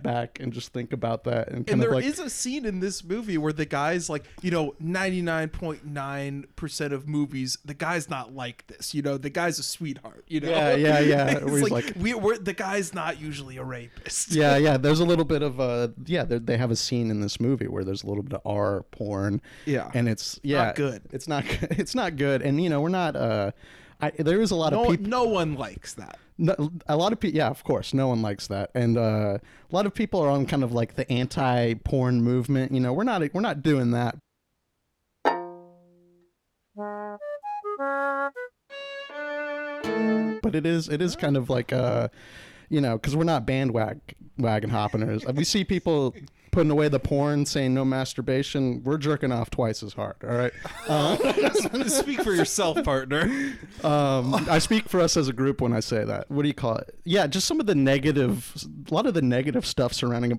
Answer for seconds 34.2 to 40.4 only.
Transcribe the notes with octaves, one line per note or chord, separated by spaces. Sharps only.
F3 F4 A#5
G#3
D5
G#5
G#4
C#4
B4
C#5
D4
D#3 A3 E4 A4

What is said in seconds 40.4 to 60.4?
but it is it is kind of like uh, you know, because we're not bandwagon wagon hoppeners. we see people putting away the porn, saying no masturbation. We're jerking off twice as hard. All right. Uh, Speak for yourself, partner. um, I speak for us as a group when I say that. What do you call it? Yeah, just some of the negative, a lot of the negative stuff surrounding